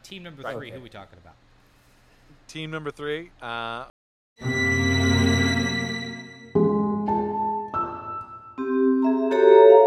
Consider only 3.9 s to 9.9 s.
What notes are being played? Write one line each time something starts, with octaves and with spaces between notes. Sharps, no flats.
F#2 C3 A#3 B6
G#3
A5
E6
C4 G4
G#4 E5 A#5
F#4 G4 A4 C#5 E5 A#5
F5